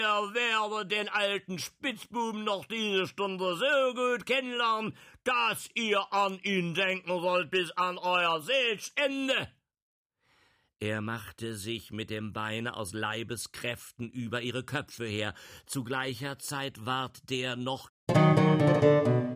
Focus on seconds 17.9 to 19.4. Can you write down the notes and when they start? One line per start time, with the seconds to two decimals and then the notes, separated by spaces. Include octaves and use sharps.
18.09 F3
18.14 D#3 F#3
18.37 D#3 F#3
18.60 D3
18.67 F3
18.74 D#3
18.82 D3
19.05 B2